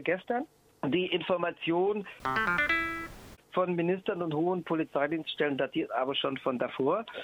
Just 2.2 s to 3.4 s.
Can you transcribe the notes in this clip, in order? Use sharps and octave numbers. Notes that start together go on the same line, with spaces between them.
C3
A3
F3
D4
E4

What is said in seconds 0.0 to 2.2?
gestern die Information